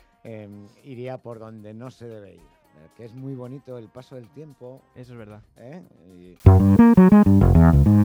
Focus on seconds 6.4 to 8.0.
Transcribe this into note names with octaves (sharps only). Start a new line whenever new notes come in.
F#2
G2
A#3
F#3
G#3
G2
F1
E2
C#2
G#2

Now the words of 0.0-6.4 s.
em, iría por donde no se debe ir que es muy bonito el paso del tiempo. Eso es verdad. ¿eh?